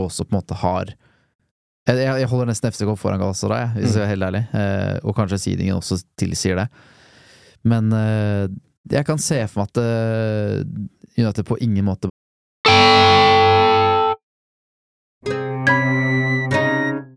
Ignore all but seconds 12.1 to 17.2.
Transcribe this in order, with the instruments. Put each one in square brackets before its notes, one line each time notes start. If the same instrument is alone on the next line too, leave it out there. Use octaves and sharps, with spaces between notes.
[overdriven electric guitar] A4 G5
[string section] C3 [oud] C4 G#4
[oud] C#4 [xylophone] B5 G#6 [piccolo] B6
[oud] C#3 C#4 D#4 [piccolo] A#6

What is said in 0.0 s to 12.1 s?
også på en måte har Jeg, jeg holder nesten FCK foran Galatasaray, hvis jeg er helt ærlig. Eh, og kanskje seedingen også tilsier det. Men uh, jeg kan se for meg at uh, United på ingen måte